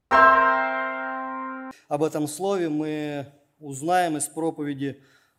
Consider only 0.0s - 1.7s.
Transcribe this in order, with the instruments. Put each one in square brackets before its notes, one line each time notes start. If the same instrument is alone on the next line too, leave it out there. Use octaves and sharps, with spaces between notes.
[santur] C4 A#4 C5 [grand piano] E5 C6 E6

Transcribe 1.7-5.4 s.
об этом слове мы узнаем из проповеди